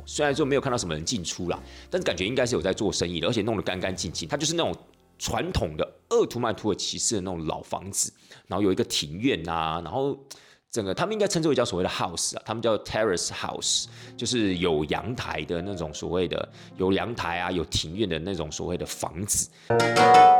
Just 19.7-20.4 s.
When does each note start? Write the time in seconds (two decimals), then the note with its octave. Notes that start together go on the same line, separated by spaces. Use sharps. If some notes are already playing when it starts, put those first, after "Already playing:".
Already playing: A#2
19.80 G#4 A#4
19.96 F#3 B3 G#4 A#4
20.14 A4 B4